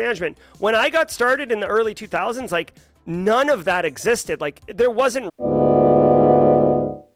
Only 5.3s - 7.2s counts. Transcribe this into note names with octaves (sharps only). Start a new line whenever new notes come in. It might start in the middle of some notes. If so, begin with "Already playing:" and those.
D2 G#2 B3 F4 D5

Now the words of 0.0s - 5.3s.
management. When I got started in the early 2000s, like none of that existed. Like there wasn't